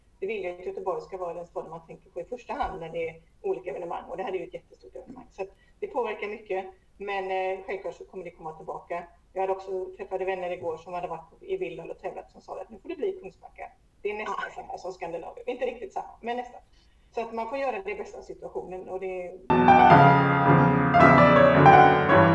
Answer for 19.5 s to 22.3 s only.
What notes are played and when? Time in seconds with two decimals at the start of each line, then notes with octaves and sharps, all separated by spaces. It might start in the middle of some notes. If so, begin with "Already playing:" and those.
Already playing: E2 B2 F#3 A5
19.68 G5
19.79 F#5
19.90 F2 C#3 F3 F5
20.45 E2 C#3 F3
20.94 F5
20.99 E2 C#3 F3 E5
21.18 D5
21.36 C#5
21.54 F#2 D3 F#3
21.66 G5
21.73 F#5
22.09 G2 E3 G3 C#5